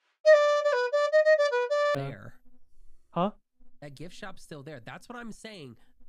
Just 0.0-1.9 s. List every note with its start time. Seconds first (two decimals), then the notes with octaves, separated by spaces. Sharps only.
0.25 D#5
0.33 D5
0.63 D5
0.72 B4
0.92 D5
1.12 D#5
1.24 D#5
1.37 D5
1.51 B4
1.69 D5